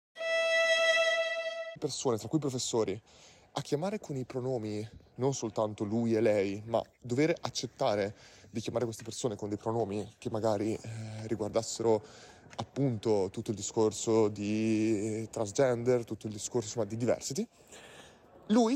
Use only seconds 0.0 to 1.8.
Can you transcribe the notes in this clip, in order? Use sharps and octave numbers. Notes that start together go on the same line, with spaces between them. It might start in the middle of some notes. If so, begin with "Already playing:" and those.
E5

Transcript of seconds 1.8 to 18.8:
persone, tra cui i professori, a chiamare con i pronomi non soltanto lui e lei, ma dover accettare di chiamare queste persone con dei pronomi che magari eh, riguardassero appunto tutto il discorso di transgender, tutto il discorso insomma, di diversity, lui